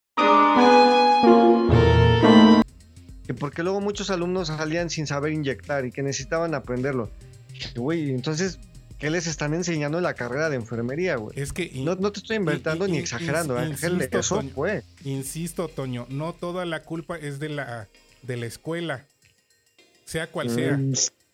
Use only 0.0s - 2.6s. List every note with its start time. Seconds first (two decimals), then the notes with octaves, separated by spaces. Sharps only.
0.17 G#3 D4 A#5 D6 D#6
0.56 B3 B4 G#5
0.89 G#5
1.23 A#3 C#4 F4
1.69 E2 A#2 A4 A#4
2.23 A3 A#3 C4 D#4 B5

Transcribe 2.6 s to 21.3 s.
Que porque luego muchos alumnos salían sin saber inyectar y que necesitaban aprenderlo. Güey, entonces, ¿qué les están enseñando en la carrera de enfermería, güey? Es que. No, no te estoy inventando ni exagerando, Ángel. insisto, Eso Toño. fue. Insisto, Toño, no toda la culpa es de la, de la escuela. Sea cual sea.